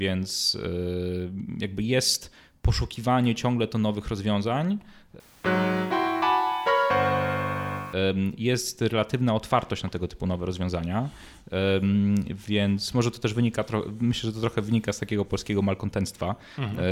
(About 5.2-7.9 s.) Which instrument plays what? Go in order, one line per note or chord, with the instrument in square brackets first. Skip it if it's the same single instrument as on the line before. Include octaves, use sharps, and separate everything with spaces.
[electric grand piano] G#2 F#3 F#6
E4 F#4 G5 C6
F#5 G#5 A5 B5 D6
A#4 C#5 B5 C#6 F6 A#6
G1 C5 F#5 C#6